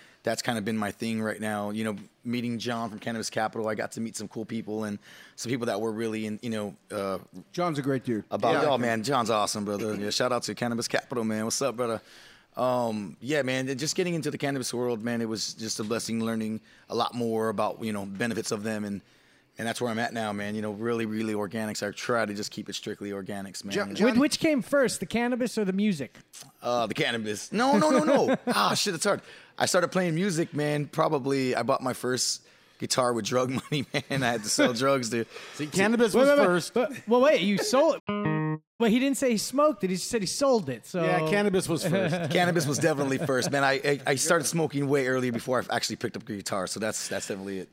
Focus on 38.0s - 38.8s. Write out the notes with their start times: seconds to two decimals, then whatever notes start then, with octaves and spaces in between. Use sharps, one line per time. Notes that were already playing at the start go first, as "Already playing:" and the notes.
38.09 G#3
38.25 D#3